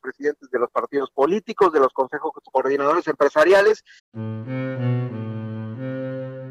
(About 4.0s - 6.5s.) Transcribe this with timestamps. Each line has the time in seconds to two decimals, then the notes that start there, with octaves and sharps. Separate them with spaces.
4.14 A2
4.46 C3
4.79 B2
5.11 A2
5.77 C3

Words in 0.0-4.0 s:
presidentes de los partidos políticos, de los consejos coordinadores empresariales